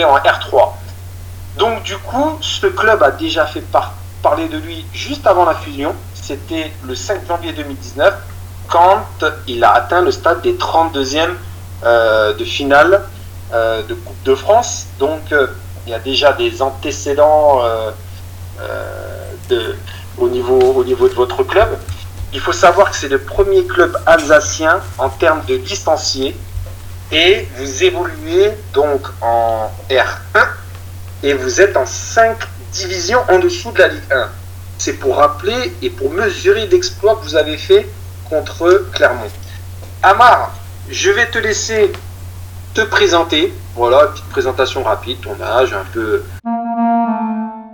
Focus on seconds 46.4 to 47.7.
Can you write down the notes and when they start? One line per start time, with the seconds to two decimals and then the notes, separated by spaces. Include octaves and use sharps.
46.45 A#3
46.64 A#3
46.76 A#3
47.06 A3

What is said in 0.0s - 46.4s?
en R3. Donc du coup, ce club a déjà fait parler de lui juste avant la fusion. C'était le 5 janvier 2019, quand il a atteint le stade des 32e euh, de finale euh, de Coupe de France. Donc euh, il y a déjà des antécédents de, au, niveau, au niveau de votre club. Il faut savoir que c'est le premier club alsacien en termes de licenciés et vous évoluez donc en R1 et vous êtes en 5 divisions en dessous de la Ligue 1. C'est pour rappeler et pour mesurer l'exploit que vous avez fait contre Clermont. Amar, je vais te laisser te présenter. Voilà, petite présentation rapide, ton âge, un peu